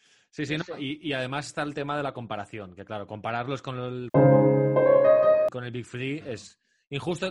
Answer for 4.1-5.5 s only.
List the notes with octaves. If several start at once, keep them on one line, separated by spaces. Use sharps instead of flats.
C#3 G#3 D#4 C5
C5
C#5
D#5
D#5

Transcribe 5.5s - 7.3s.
con el Big Free es injusto.